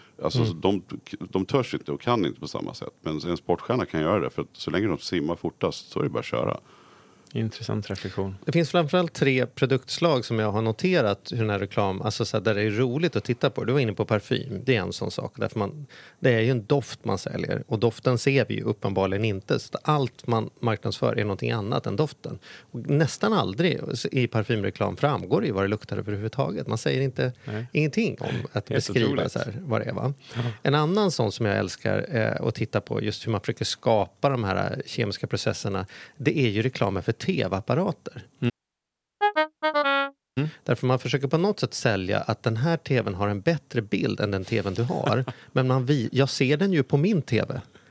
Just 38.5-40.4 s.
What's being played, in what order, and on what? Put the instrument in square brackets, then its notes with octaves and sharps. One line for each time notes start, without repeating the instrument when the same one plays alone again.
[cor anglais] G#4
D#4
D#4
D4
C#4